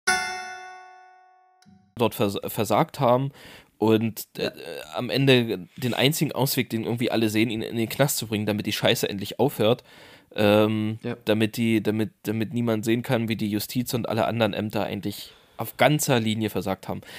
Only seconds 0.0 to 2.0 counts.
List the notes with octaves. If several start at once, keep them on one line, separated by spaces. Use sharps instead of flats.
F#4 F5 A5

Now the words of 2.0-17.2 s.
dort vers versagt haben und äh, am Ende den einzigen Ausweg, den irgendwie alle sehen, ihn in den Knast zu bringen, damit die Scheiße endlich aufhört. Ähm, Ja. damit, die, damit, damit niemand sehen kann, wie die Justiz und alle anderen Ämter eigentlich auf ganzer Linie versagt haben.